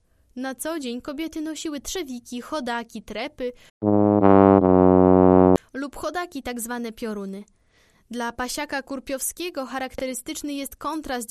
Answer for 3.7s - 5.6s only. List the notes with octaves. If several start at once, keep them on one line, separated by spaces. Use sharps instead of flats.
G#2
G2
F#2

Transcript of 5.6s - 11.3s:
lub chodaki tak zwane pioruny. Dla pasiaka kurpiowskiego charakterystyczny jest kontrast